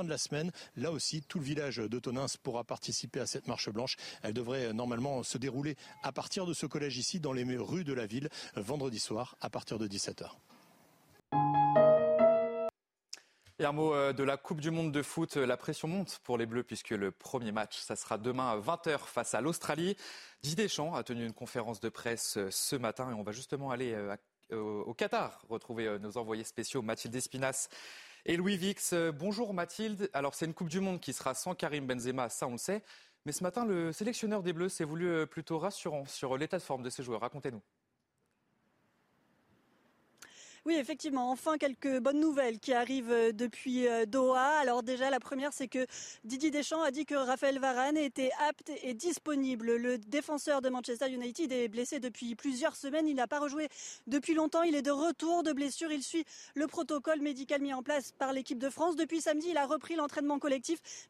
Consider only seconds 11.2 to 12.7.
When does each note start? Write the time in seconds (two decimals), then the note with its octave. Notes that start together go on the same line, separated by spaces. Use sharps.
11.32 D3 G#5
11.54 G#5
11.76 A#3 D#5
11.97 D#5
12.19 A#3 E5